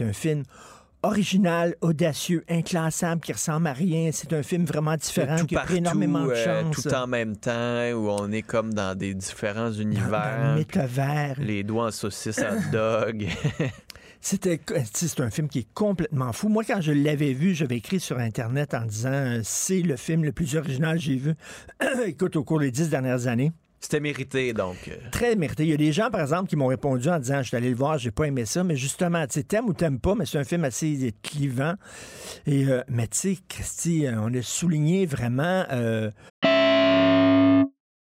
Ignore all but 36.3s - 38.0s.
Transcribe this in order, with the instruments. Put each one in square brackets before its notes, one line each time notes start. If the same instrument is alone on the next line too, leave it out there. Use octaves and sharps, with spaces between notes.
[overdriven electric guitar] C#4 E5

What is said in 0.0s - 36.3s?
un film original, audacieux, inclassable, qui ressemble à rien. C'est un film vraiment différent, tout qui a pris énormément de euh, chance. tout en même temps, où on est comme dans des différents dans le univers. métavers. les doigts en saucisse hot dog. C'était, sais, c'est un film qui est complètement fou. Moi, quand je l'avais vu, j'avais écrit sur Internet en disant euh, c'est le film le plus original que j'ai vu. Écoute, au cours des dix dernières années. C'était mérité, donc. euh, Très mérité. Il y a des gens, par exemple, qui m'ont répondu en disant Je suis allé le voir, j'ai pas aimé ça. Mais justement, tu sais, t'aimes ou t'aimes pas, mais c'est un film assez clivant. Et, euh, mais tu sais, Christy, euh, on a souligné vraiment euh,